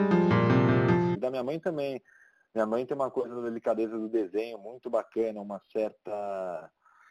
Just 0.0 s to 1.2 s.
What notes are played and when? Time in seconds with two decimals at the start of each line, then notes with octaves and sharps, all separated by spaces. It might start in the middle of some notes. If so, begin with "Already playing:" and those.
Already playing: G3 G#3
0.11 F3
0.31 A#2
0.50 C3
0.69 C3
0.88 F3